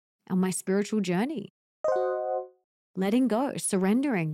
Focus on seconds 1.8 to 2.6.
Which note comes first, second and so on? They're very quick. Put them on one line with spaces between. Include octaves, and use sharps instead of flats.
D#5 C5 F#5 F#4